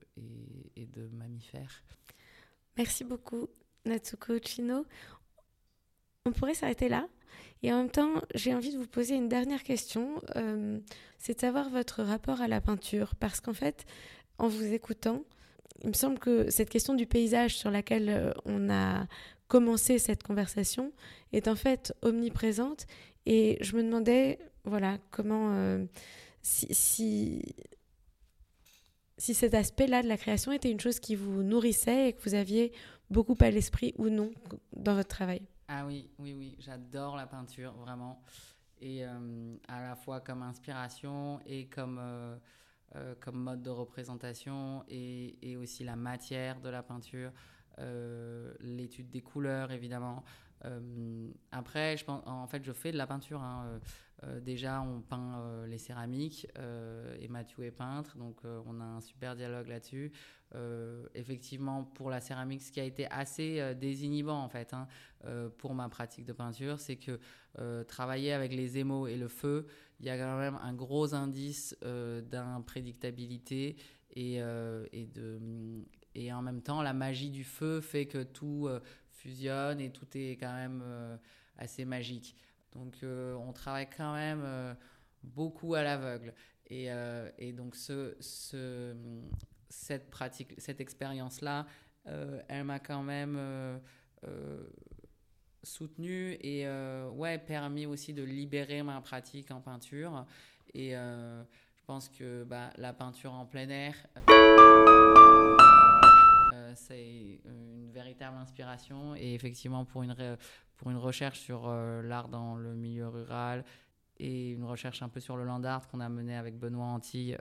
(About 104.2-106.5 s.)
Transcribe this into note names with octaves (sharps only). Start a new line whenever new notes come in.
E4 A4 C#5 C#6
D6
D#6
D6
E6
E6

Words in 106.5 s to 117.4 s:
c'est une véritable inspiration. Et effectivement, pour une, recherche sur l'art dans le milieu rural et une recherche un peu sur le land art qu'on a mené avec Benoît Antilles